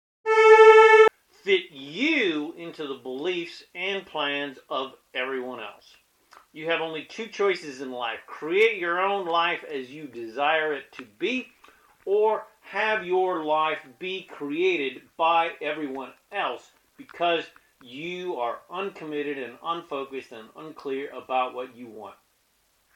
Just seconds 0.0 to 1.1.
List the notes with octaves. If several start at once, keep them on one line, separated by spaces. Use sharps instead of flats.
A4